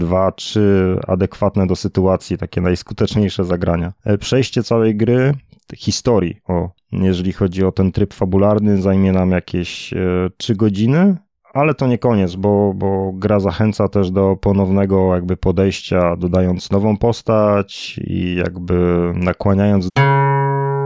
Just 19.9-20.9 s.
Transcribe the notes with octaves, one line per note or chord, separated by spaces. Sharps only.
C#3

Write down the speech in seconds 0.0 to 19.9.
dwa, trzy adekwatne do sytuacji, takie najskuteczniejsze zagrania. E, Przejście całej gry, historii, o, jeżeli chodzi o ten tryb fabularny, zajmie nam jakieś e, 3 godziny, ale to nie koniec, bo, bo gra zachęca też do ponownego jakby podejścia, dodając nową postać i jakby nakłaniając